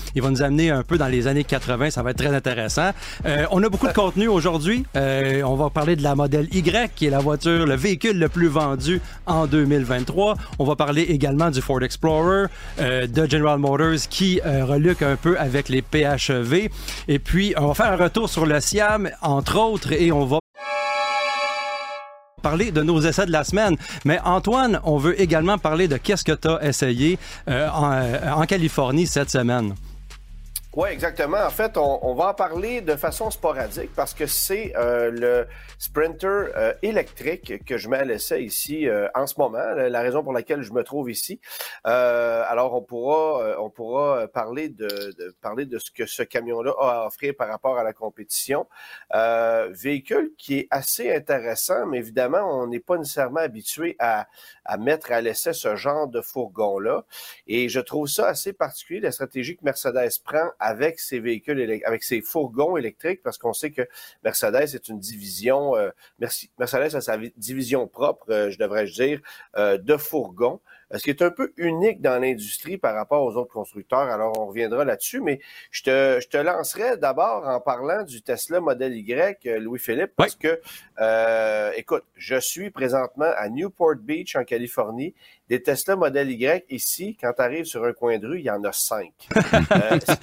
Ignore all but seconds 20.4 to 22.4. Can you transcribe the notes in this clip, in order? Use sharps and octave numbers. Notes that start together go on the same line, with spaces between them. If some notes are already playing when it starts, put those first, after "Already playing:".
D5 G#5 C#6 E6 D7